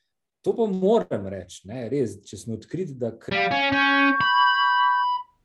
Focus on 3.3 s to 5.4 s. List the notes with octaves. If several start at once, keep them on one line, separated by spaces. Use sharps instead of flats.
G3 F5
C#4
C#4 C#6 G6
B5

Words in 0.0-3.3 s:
To pa moram reči, ne, res, če smo odkriti, da